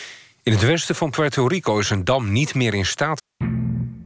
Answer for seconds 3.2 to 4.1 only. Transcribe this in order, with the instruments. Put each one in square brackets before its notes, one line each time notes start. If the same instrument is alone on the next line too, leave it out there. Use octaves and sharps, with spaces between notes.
[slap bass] B1 E2 F3 A3